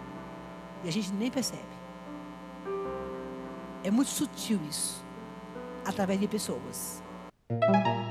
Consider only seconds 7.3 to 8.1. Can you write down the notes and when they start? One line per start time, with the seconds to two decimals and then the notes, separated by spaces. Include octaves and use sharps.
7.50 A#2
7.62 E5
7.68 G3
7.74 G#5
7.85 A#2 A#5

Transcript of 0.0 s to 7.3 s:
E a gente nem percebe. É muito sutil isso. Através de pessoas,